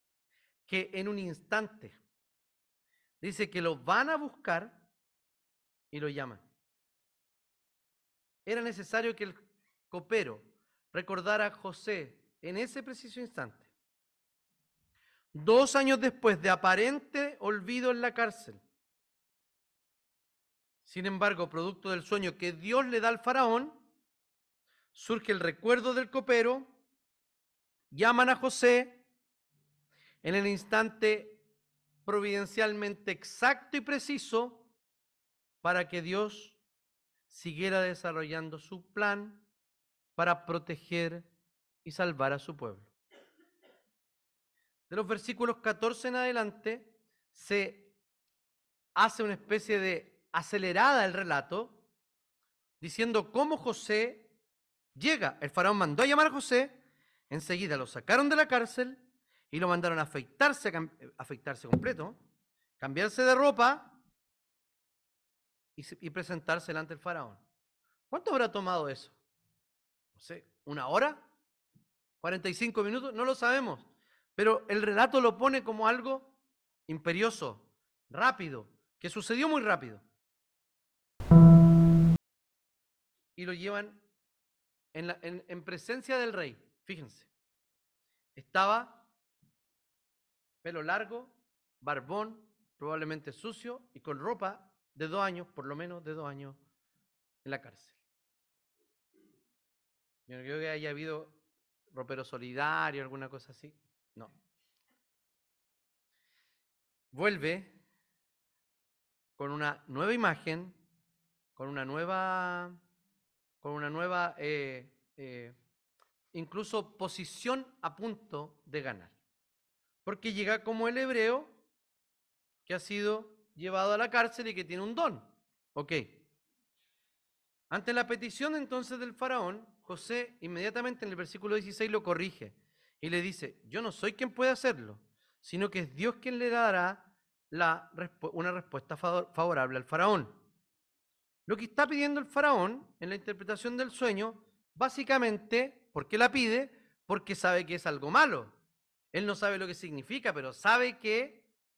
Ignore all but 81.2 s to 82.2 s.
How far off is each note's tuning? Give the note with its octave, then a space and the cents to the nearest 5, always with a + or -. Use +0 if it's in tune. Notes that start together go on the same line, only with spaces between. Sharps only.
E3 +15